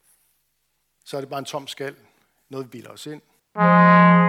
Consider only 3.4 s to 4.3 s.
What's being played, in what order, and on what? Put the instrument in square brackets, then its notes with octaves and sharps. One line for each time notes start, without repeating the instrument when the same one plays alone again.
[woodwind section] F3 [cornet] G#3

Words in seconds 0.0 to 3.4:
Så er det bare en tom skal, noget vi bilder os ind,